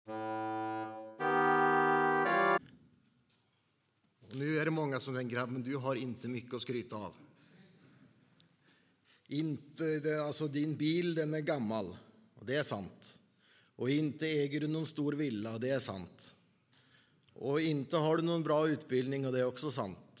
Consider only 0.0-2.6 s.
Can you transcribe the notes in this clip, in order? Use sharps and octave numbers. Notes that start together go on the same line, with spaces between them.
A2
D#3 B3 G4
E3 G3 F4 C#5 D5